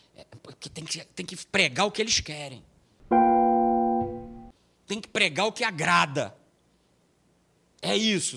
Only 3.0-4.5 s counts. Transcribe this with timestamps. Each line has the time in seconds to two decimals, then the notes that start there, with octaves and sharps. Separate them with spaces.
3.11 A#3 F4 B4 F5 G5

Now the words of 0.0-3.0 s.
é porque tem que, tem que pregar o que eles querem.